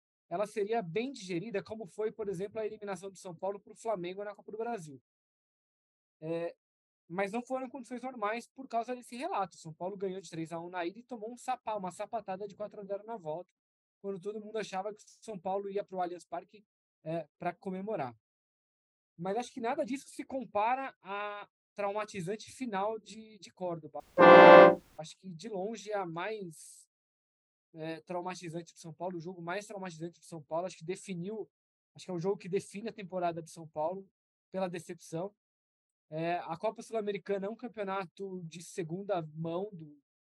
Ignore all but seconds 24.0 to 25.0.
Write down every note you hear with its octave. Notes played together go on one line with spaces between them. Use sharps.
A1 F3 G3 D4 C5